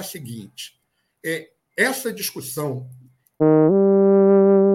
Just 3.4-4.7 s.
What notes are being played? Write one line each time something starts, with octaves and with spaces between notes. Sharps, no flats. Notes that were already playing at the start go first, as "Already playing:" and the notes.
Already playing: D#3
G3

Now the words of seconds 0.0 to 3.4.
seguinte: é, essa discussão